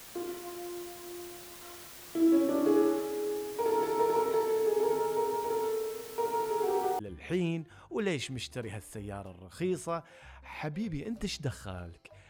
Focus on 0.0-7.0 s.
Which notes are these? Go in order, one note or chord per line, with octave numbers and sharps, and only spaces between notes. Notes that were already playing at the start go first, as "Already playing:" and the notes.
F4
E4
C#4
D4
G#4
A#4
A4
A4
A#4
A4
A#4
A4
A4
G#4
A4
A#4
A#4
A#4
A4
A#4
A4
G#4
F#4
G4
F#4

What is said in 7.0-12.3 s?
للحين؟ وليش مشتري هالسيارة الرخيصة؟ حبيبي أنت إيش دخلك؟